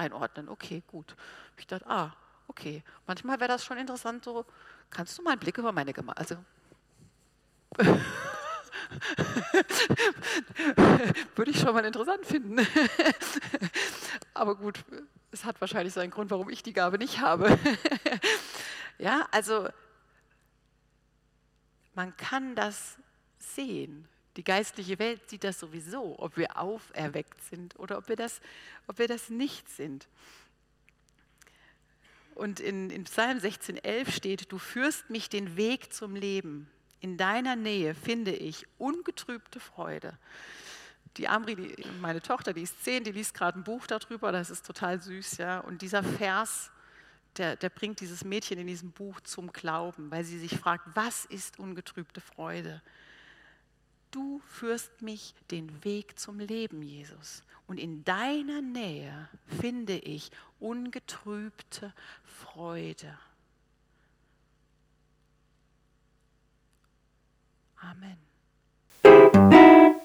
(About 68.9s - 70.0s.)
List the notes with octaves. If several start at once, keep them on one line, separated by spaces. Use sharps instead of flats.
E4 G4 G#4 C5
G2
D#4 E4 F#4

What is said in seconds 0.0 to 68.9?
einordnen. Okay, gut. Ich dachte, ah, okay. Manchmal wäre das schon interessant, so, kannst du mal einen Blick über meine Gemeinde, also würde ich schon mal interessant finden. Aber gut, es hat wahrscheinlich seinen Grund, warum ich die Gabe nicht habe. ja, also man kann das sehen. Die geistliche Welt sieht das sowieso, ob wir auferweckt sind oder ob wir das, ob wir das nicht sind. Und in, in Psalm 16,11 steht, du führst mich den Weg zum Leben. In deiner Nähe finde ich ungetrübte Freude. Die Amri, die, meine Tochter, die ist zehn, die liest gerade ein Buch darüber, das ist total süß, ja. Und dieser Vers, der, der bringt dieses Mädchen in diesem Buch zum Glauben, weil sie sich fragt, was ist ungetrübte Freude? Du führst mich den Weg zum Leben, Jesus. Und in deiner Nähe finde ich ungetrübte Freude. Amen.